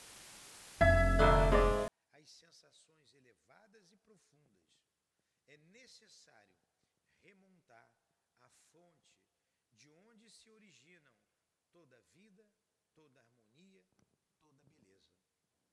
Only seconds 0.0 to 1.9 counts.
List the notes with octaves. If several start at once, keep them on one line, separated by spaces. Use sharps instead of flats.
F1 D4 E5 G#6
A#1 D3 C6 E6 F#6
G#2 G#3 D5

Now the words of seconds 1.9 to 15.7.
as sensações elevadas e profundas. É necessário remontar a fonte de onde se originam toda a vida, toda harmonia, toda beleza.